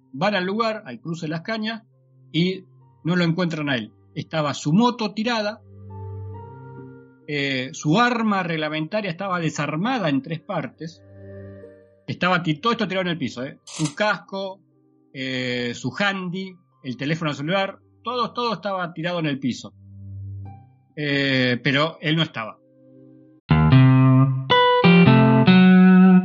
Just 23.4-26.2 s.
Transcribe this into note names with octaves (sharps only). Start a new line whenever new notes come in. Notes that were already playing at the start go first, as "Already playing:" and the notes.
D#2
C3
B4
F3 G4
C3 A3
F#3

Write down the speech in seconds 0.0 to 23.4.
van al lugar, al cruce de las cañas, y no lo encuentran a él. Estaba su moto tirada, su arma reglamentaria estaba desarmada en tres partes, estaba todo esto tirado en el piso, eh, su casco, eh, su handy, el teléfono celular, todo, todo estaba tirado en el piso. Eh, pero él no estaba.